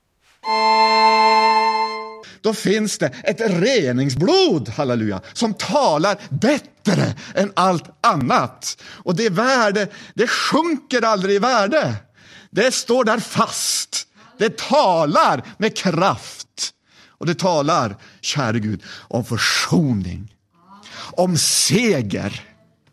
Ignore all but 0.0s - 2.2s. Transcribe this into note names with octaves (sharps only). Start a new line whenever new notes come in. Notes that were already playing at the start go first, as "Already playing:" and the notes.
A3 A5 C6